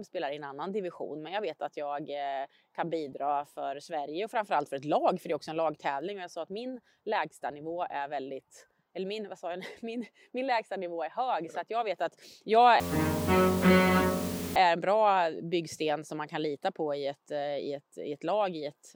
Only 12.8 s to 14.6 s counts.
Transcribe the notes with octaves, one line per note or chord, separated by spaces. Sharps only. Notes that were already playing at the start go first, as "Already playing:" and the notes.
Already playing: F2
F#1 D#3
F#1 F#3
F2 F#3
F#1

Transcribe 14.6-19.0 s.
är en bra byggsten som man kan lita på i ett, eh, i ett, i ett lag, i ett